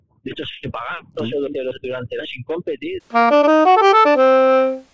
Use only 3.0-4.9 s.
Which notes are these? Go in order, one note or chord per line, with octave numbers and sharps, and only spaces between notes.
A#3
D4
D4
D#4
F#4
A4
G4
A4
D4
C4